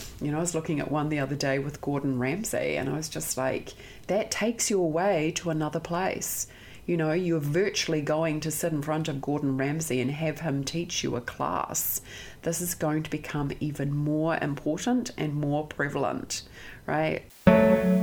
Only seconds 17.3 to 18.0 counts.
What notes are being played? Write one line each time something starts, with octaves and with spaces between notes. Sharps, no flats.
F#3 A3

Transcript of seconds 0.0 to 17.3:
You know, I was looking at one the other day with Gordon Ramsay, and I was just like, that takes you away to another place. You know, you're virtually going to sit in front of Gordon Ramsay and have him teach you a class. This is going to become even more important and more prevalent, right?